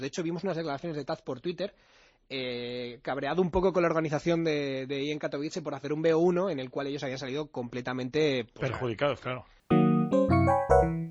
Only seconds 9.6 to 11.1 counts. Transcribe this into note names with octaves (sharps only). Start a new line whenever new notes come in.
D#3 F#3 A#3 F#5 D#6
G3 C#4 C5
F#2 C3 E4 F5 C#6 C#7
C#5 G5 G#5 B5
C2 A#4 B4 C#5 E5 F#5
E3